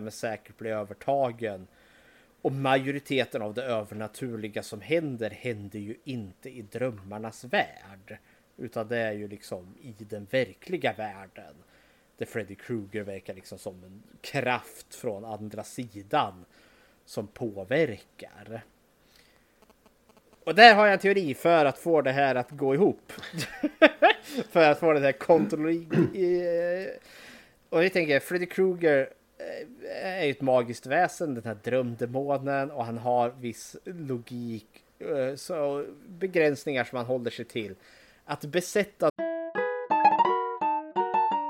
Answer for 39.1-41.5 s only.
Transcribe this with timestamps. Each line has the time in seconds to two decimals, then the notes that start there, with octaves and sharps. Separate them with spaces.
39.18 E4
39.55 G#4 B4
39.90 D#4 A5
40.04 G#5
40.11 A5
40.19 A#5
40.25 F#4 A#4 B5
40.61 D#4 A5
40.96 F#4 A#4 A#5
41.14 A5
41.31 D4 A#5